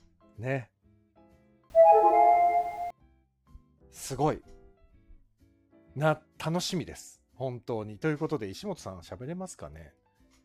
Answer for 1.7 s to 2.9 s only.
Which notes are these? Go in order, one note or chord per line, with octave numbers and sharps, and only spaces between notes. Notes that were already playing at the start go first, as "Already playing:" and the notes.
E5
G#5
A4
F4
F5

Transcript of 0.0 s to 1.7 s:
ね、